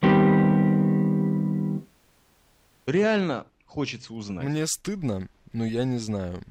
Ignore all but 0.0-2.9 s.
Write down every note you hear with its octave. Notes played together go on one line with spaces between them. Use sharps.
D#3 G3 B3 C4 G4